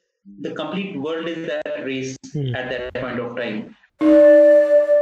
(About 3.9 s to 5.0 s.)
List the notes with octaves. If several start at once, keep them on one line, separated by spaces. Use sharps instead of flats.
D#4 D5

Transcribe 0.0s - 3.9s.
the complete world is that race at that point of time.